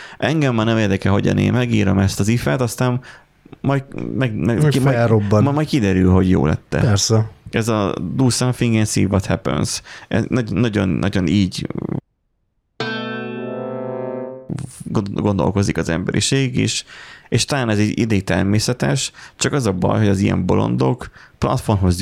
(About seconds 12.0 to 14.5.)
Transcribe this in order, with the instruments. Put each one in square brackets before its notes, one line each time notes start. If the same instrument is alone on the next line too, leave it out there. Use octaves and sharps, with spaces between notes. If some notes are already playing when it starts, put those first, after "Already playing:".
[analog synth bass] B2 [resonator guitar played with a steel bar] A3
[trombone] C3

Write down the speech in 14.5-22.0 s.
gond- gondolkozik az emberiség is, és talán ez egy idég természetes, csak az a baj, hogy az ilyen bolondok platformhoz